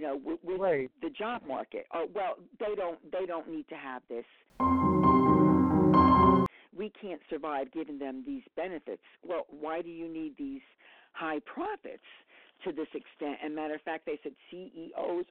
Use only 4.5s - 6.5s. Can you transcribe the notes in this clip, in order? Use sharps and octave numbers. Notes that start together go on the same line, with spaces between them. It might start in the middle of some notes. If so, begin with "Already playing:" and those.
F2 C6
D#3 F#3
C3 C6
D#3 F#3
F2
D#3 F#3
F2 C6
C6
C3 F#3
C6